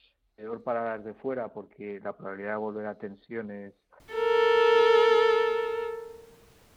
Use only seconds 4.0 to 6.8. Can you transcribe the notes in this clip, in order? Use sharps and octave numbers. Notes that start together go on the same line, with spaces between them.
A4 A#4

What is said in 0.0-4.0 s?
peor para las de fuera, porque la probabilidad de volver a tensiones